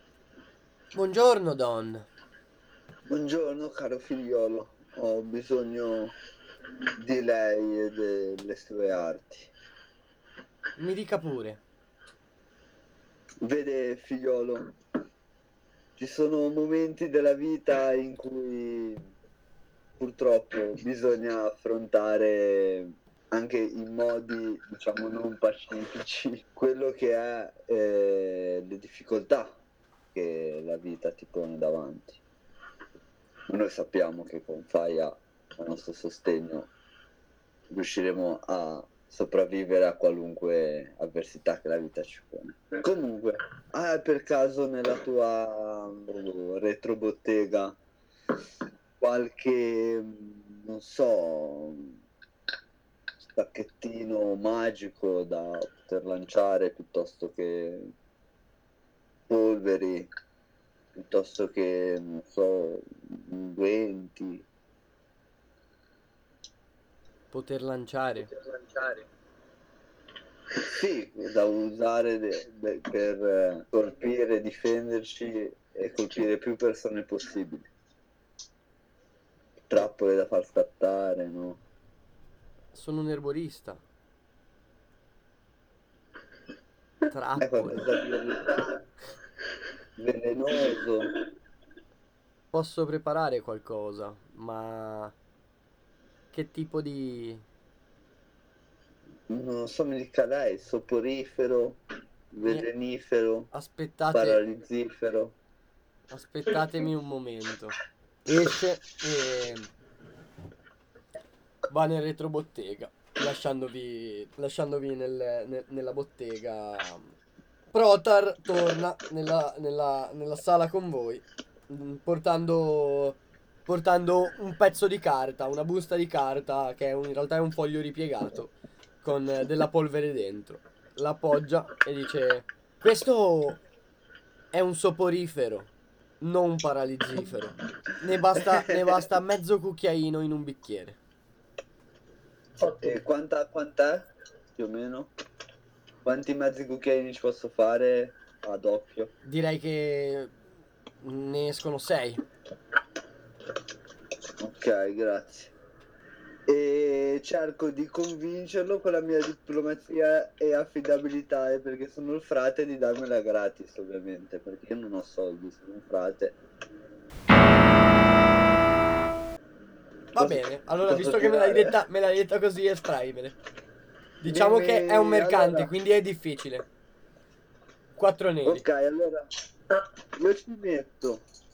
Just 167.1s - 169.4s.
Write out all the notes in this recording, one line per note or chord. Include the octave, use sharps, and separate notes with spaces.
A#1 E2 G#3 A#3 E4 C#5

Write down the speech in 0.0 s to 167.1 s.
Buongiorno, Don. Buongiorno caro figliolo, ho bisogno di lei e delle sue arti. Mi dica pure. Vede figliolo, ci sono momenti della vita in cui purtroppo bisogna affrontare anche in modi diciamo non pacifici quello che è eh, le difficoltà che la vita ti pone davanti. Noi sappiamo che con Faia, a nostro sostegno, riusciremo a sopravvivere a qualunque avversità che la vita ci pone. Comunque, hai per caso nella tua mm, retrobottega qualche, mm, non so, stacchettino magico da poter lanciare piuttosto che polveri, piuttosto che, non so, unguenti? Poter lanciare. Sì, da usare de- de- per eh, colpire, difenderci e colpire più persone possibili. Trappole da far scattare, no? Sono un erborista. È Trappole. velenoso. Posso preparare qualcosa, ma che tipo di... Non so, mi dica lei, soporifero, velenifero, Aspettate, paralizzifero. aspettatemi un momento. Esce e va nel retrobottega, lasciandovi, lasciandovi nel- nel- nella bottega. Protar torna nella, nella- nella sala con voi, mm, portando, portando un pezzo di carta, una busta di carta che un- in realtà è un foglio ripiegato con eh, della polvere dentro. L'appoggia e dice: Questo è un soporifero, non un paralizzifero. Ne basta, ne basta mezzo cucchiaino in un bicchiere. E quanta, quant'è? Più o meno? Quanti mezzi cucchiaini ci posso fare? ad occhio. Direi che ne escono 6. Ok, grazie. E cerco di convincerlo con la mia diplomazia e affidabilità, eh, perché sono il frate, di darmela gratis, ovviamente, perché io non ho soldi, sono un frate.